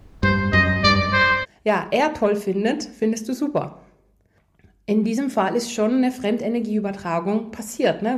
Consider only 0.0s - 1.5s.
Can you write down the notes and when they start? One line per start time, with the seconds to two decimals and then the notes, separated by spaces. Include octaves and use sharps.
0.23 G2 C5
0.53 F#2 D#5
0.84 G2 D5
1.13 C5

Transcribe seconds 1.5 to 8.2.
ja er toll findet, findest du super. In diesem Fall ist schon eine Fremdenergieübertragung passiert, ne?